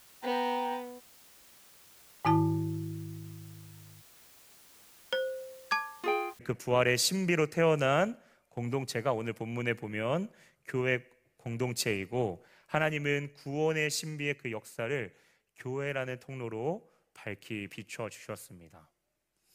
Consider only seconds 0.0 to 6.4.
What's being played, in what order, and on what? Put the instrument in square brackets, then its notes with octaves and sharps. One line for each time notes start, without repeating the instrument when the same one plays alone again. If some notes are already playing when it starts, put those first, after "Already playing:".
[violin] B3 [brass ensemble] G5 A#5
[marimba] G#2 D#3 E4 A5
[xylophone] C5
A5 D6 G#6
[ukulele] F4 G#4 G5